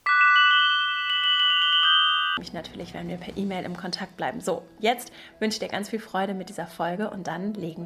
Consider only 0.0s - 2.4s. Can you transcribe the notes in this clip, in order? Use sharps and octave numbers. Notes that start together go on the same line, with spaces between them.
D6 F#6 B6
E7
F#7
G7
F#7
F#7
F#7
F7
G7
F#7
D#6 G6 G7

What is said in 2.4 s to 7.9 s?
mich natürlich, wenn wir per E-Mail im Kontakt bleiben. So, jetzt wünsche ich dir ganz viel Freude mit dieser Folge und dann legen